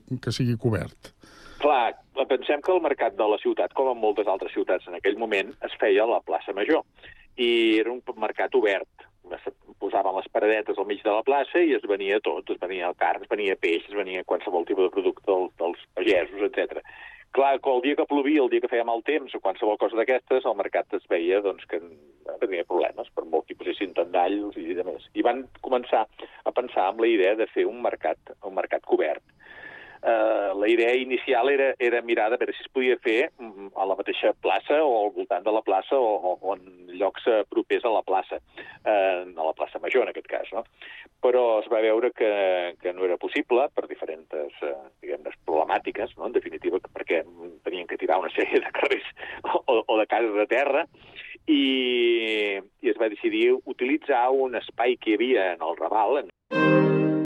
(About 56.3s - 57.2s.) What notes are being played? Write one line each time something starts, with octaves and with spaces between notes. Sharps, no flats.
D#3 G3 C4 C5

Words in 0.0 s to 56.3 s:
que sigui cobert. Clar, pensem que el mercat de la ciutat, com en moltes altres ciutats en aquell moment, es feia a la plaça Major. I era un mercat obert. Posaven les paradetes al mig de la plaça i es venia tot. Es venia carn, es venia peix, es venia qualsevol tipus de producte dels, dels pagesos, etc. Clar, que el dia que plovia, el dia que feia mal temps o qualsevol cosa d'aquestes, el mercat es veia doncs, que tenia problemes, per molt que hi posessin tendalls i de més. I van començar a pensar amb la idea de fer un mercat, un mercat cobert. Uh, la idea inicial era, era mirar de veure si es podia fer mm, a la mateixa plaça o al voltant de la plaça o, o, o en llocs eh, propers a la plaça, eh, a la plaça Major, en aquest cas, no? Però es va veure que, que no era possible per diferents, eh, diguem-ne, problemàtiques, no? en definitiva, perquè tenien que tirar una sèrie de carrers o, o de cases de terra, i, i es va decidir utilitzar un espai que hi havia en el Raval, hem